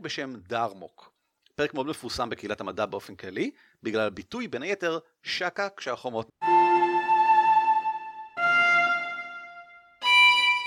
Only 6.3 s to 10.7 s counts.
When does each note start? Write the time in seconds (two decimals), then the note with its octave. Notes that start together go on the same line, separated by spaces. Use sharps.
6.43 F4 A5
6.80 A5
8.40 F5
10.03 B5 D7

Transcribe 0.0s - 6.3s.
בשם דרמוק. פרק מאוד מפורסם בקהילת המדע באופן כללי, בגלל הביטוי בין היתר שקה כשהחומות